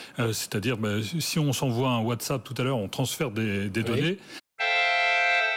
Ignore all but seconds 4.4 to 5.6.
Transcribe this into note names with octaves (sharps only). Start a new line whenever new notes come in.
A4 C5 E5 F5 G5 A5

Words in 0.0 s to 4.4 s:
C'est-à-dire, ben, si on s'envoie un WhatsApp tout à l'heure, on transfère des, données,